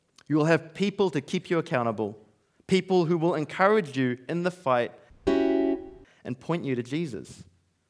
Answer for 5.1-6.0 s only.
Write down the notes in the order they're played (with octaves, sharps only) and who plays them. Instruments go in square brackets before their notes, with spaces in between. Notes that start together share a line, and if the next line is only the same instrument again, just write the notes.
[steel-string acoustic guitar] C#4 E4 F#4 G4